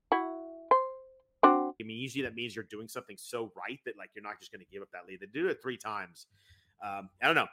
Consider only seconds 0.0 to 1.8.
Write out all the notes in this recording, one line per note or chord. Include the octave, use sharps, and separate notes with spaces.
E4 F#4
C5
C4 D4 F#4